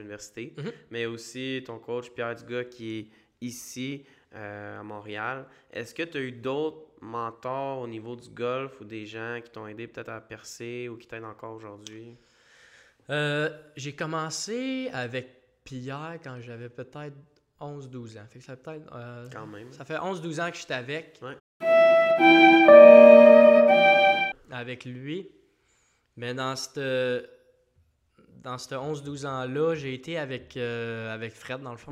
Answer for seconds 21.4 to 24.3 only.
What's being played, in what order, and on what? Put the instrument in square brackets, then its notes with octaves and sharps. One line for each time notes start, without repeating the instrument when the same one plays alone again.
[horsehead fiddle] E5
E4 G5
[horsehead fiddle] A#3 D#5 [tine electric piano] D5
[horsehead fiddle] G5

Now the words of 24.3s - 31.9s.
avec lui. Mais dans cette, dans ce 11-12 ans-là, j'ai été avec, euh, avec Fred, dans le fond.